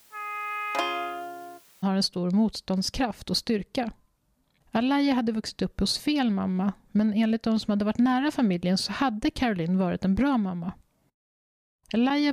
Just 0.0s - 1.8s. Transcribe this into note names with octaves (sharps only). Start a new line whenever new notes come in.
G#4
C#3 F4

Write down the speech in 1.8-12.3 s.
har en stor motståndskraft och styrka. Alaya hade vuxit upp hos fel mamma, men enligt de som hade varit nära familjen så hade Caroline varit en bra mamma. Alaya